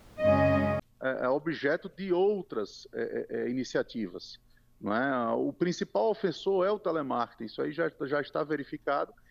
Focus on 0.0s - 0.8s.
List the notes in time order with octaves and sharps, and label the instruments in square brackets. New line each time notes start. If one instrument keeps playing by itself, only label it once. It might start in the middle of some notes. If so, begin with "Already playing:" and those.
[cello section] F#2 C#3 G#3 C#4 D#5